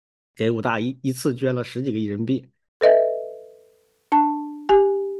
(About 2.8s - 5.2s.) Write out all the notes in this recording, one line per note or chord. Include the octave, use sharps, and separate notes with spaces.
A4 B4 D#5 E5
D4 A5
G4 G#5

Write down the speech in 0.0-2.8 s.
给武大一一次捐了十几个亿人民币，